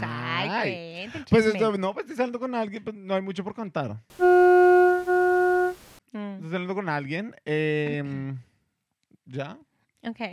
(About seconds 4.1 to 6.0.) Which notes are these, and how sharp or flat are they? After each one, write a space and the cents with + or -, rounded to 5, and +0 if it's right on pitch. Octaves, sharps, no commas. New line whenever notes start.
F#4 -45
F#4 -40